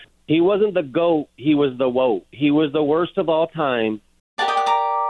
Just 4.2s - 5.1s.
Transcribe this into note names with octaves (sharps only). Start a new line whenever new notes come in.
G4 A#4 D5 F#5 A5
D#5 G5
F#5
A#5 D6